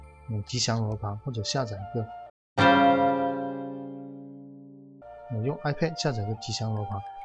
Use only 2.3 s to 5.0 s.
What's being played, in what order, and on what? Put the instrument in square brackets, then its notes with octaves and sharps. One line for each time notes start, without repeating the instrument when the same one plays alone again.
[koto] C#3 G3 F4 G4 C5